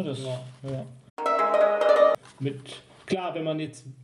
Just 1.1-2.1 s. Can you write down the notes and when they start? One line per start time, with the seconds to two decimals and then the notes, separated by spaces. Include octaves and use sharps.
1.18 D#3
1.26 E5
1.39 G#3
1.54 D#5
1.61 G#3
1.81 E3 D#5
1.89 D5
1.96 D#5